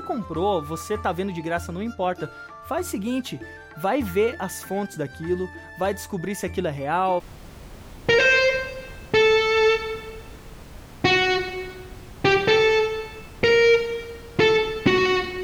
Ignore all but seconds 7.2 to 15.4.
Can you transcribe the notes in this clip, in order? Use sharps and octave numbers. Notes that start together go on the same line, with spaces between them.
A#4
C5
A4
F#4
G4
A4
A#4
A4
F#4